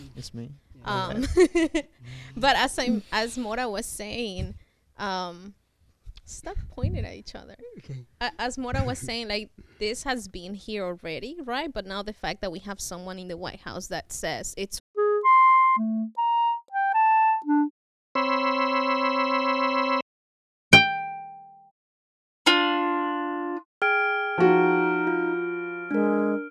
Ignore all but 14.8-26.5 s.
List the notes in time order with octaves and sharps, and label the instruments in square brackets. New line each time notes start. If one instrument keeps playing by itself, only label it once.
[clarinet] G#4
C6
A3
A#5
G5
A5
D4
[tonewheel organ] C4 C#5 B5 C6 E6
[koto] G5
[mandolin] D4 F4
[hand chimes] G#4 G5 G#6 [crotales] F6 D7
[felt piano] F3 F#4 [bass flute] D#4
[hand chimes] F4
[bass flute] G#3 [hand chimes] D4 A#4